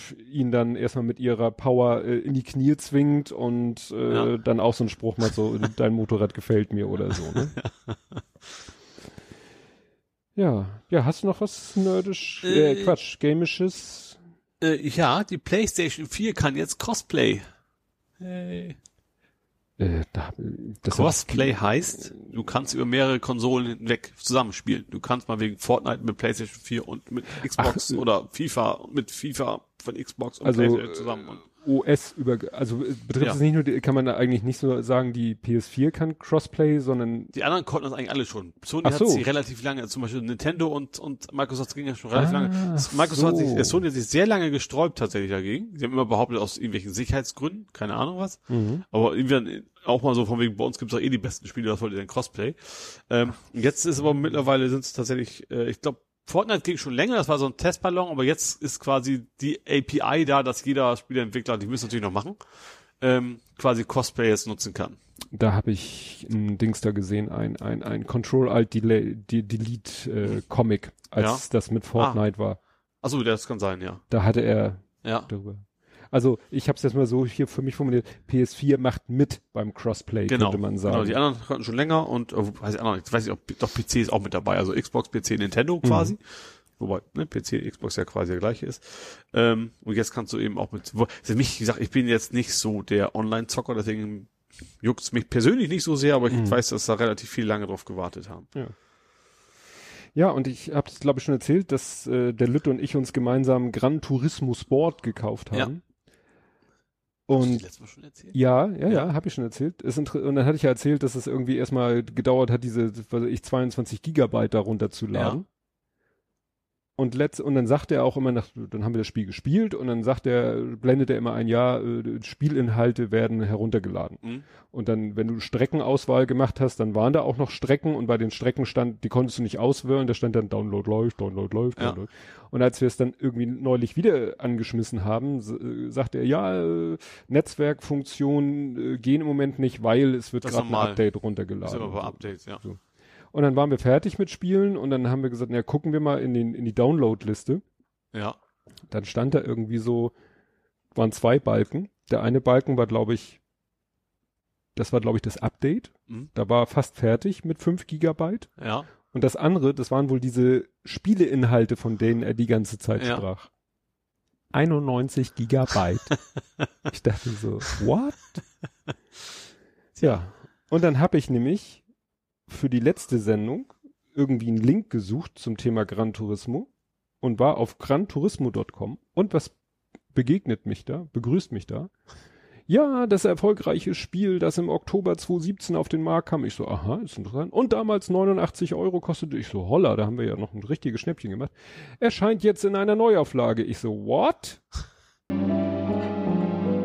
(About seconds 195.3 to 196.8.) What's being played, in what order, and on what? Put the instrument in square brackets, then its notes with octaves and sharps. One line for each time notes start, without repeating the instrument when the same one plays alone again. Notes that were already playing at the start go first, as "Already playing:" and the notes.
Already playing: [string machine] G2 G3 [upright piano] F3 C#4
[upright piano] E4
G#3
F3
B3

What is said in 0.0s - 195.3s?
ihn dann erstmal mit ihrer Power äh, in die Knie zwingt und äh, Ja. dann auch so ein Spruch mal so, dein Motorrad gefällt mir oder so. Ne? Ja, ja, hast du noch was nerdisch, äh, Äh, Quatsch, gamisches? Äh, ja, die PlayStation 4 kann jetzt Crossplay. Hey. Äh, da, Crossplay heißt, du kannst über mehrere Konsolen hinweg zusammenspielen. Du kannst mal wegen Fortnite mit PlayStation 4 und mit Xbox Ach, äh, oder FIFA mit FIFA von Xbox und also PlayStation zusammen. OS über, also äh, betrifft Ja. es nicht nur, kann man da eigentlich nicht so sagen, die PS4 kann Crossplay, sondern die anderen konnten das eigentlich alle schon. Sony Ach hat so. sie relativ lange, zum Beispiel Nintendo und, und Microsoft ging ja schon relativ Ah, lange. Microsoft hat sich, so. Sony hat sich sehr lange gesträubt tatsächlich dagegen. Sie haben immer behauptet, aus irgendwelchen Sicherheitsgründen, keine Ahnung was. Mhm. Aber irgendwie dann auch mal so von wegen, bei uns gibt's doch eh die besten Spiele, was wollt ihr denn Crossplay? Ähm, jetzt ist aber mittlerweile sind es tatsächlich, äh, ich glaube, Fortnite ging schon länger, das war so ein Testballon, aber jetzt ist quasi die API da, dass jeder Spieleentwickler, die müssen natürlich noch machen, ähm, quasi Crossplay jetzt nutzen kann. da habe ich ein Dings da gesehen, ein, ein, ein Control Alt Delay, De- Delete äh, Comic, als Ja. das mit Fortnite war. Achso, das kann sein, ja. Da hatte er Ja. darüber. Also ich habe es jetzt mal so hier für mich formuliert, PS4 macht mit beim Crossplay, Genau. könnte man sagen. Genau, die anderen konnten schon länger und äh, weiß ich, auch nicht, weiß ich auch, doch PC ist auch mit dabei, also Xbox, PC, Nintendo quasi. Wobei, ne, PC, Xbox ja quasi der gleiche ist. Ähm, und jetzt kannst du eben auch mit, für mich, wie gesagt, ich bin jetzt nicht so der Online-Zocker, deswegen juckt's mich persönlich nicht so sehr, aber ich weiß, dass da relativ viel lange drauf gewartet haben. Ja. Ja, und ich habe es, glaube ich, schon erzählt, dass äh, der Lütte und ich uns gemeinsam Gran Turismo Sport gekauft haben. Hast du Und Mal schon erzählt? ja, ja, ja, habe ich schon erzählt. Inter- und dann hatte ich ja erzählt, dass es irgendwie erstmal gedauert hat, diese, was weiß ich, 22 Gigabyte da runterzuladen. Und letzt, und dann sagt er auch immer nach, dann haben wir das Spiel gespielt und dann sagt er, blendet er immer ein Jahr, äh, Spielinhalte werden heruntergeladen. Mhm. Und dann, wenn du Streckenauswahl gemacht hast, dann waren da auch noch Strecken und bei den Strecken stand, die konntest du nicht auswählen, da stand dann Download läuft, Download läuft, Ja. Download. Und als wir es dann irgendwie neulich wieder angeschmissen haben, äh, sagt er, ja, äh, Netzwerkfunktionen gehen im Moment nicht, weil es wird Das gerade ein. Update Das runtergeladen. sind aber. Updates, ja. So. Und dann waren wir fertig mit Spielen und dann haben wir gesagt, na gucken wir mal in den in die Download-Liste. Ja. Dann stand da irgendwie so, waren zwei Balken. Der eine Balken war, glaube ich, das war, glaube ich, das Update. Mhm. Da war fast fertig mit 5 Gigabyte. Ja. Und das andere, das waren wohl diese Spieleinhalte, von denen er die ganze Zeit Ja. sprach. 91 Gigabyte. ich dachte so, what? Ja. Und dann habe ich nämlich für die letzte Sendung irgendwie einen Link gesucht zum Thema Gran Turismo und war auf granturismo.com und was begegnet mich da, begrüßt mich da? Ja, das erfolgreiche Spiel, das im Oktober 2017 auf den Markt kam. Ich so, aha, ist interessant. Und damals 89 Euro kostete. Ich so, holla, da haben wir ja noch ein richtiges Schnäppchen gemacht. Erscheint jetzt in einer Neuauflage. Ich so, what?